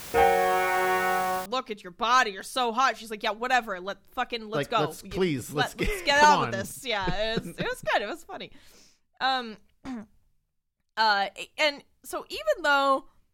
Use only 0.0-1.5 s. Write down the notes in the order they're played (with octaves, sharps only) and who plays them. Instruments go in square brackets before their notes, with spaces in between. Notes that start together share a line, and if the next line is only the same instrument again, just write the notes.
[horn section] F#3 [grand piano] A#4 G5